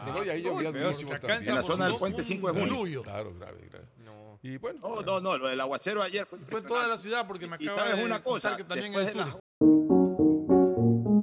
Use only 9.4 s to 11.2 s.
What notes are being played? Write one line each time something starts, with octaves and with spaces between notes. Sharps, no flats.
D#3
F#3 C#4 F#4
D#3
F#3 C#4 F#4
A#2
G#3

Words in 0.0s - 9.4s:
No, porque acá en. En la San zona del puente un 5 de junio. diluvio. Claro, grave, grave. Y bueno. No, no, no, lo del aguacero ayer fue Fue toda la ciudad porque me acaba de una cosa, que también después de las sur.